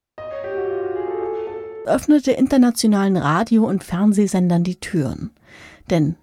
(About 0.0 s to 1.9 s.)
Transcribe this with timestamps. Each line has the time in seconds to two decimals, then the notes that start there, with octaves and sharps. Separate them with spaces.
0.18 D#5
0.31 C#5
0.44 G4
0.57 F#4
0.70 F4
0.83 F#4
0.95 G#4
1.08 A4
1.22 A4
1.47 A4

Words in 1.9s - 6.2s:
öffnete internationalen Radio- und Fernsehsendern die Türen. Denn